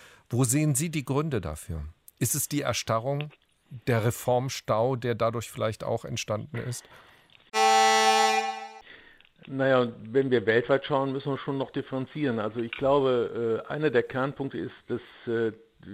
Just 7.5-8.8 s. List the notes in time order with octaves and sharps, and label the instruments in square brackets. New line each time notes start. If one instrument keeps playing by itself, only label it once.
[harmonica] A3 [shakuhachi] G5